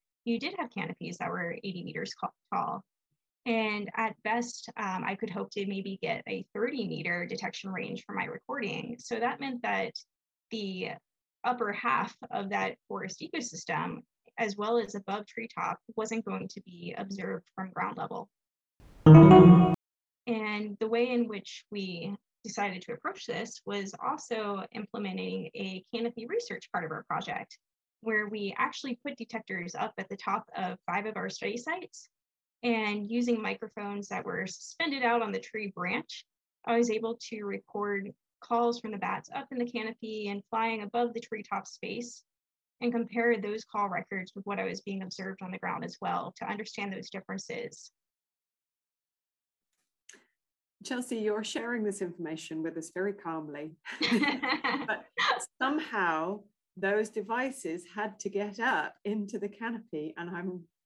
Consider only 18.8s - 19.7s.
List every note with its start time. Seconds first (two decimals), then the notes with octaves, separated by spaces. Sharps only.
19.06 D#3
19.15 E4
19.23 F#3
19.31 F#4
19.39 F3